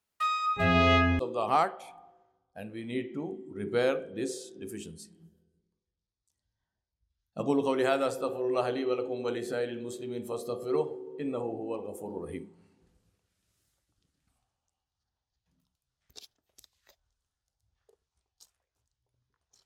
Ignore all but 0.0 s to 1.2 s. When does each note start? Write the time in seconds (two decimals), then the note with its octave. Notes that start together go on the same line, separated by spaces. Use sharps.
0.20 D#6
0.59 F2 G#4 E5